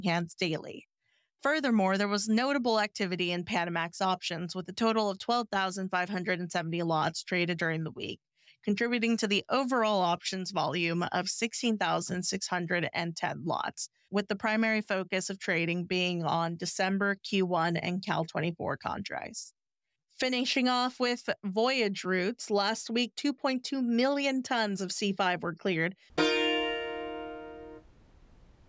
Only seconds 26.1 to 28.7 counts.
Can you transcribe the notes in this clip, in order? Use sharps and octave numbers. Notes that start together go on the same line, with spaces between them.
D#4 F4 A#4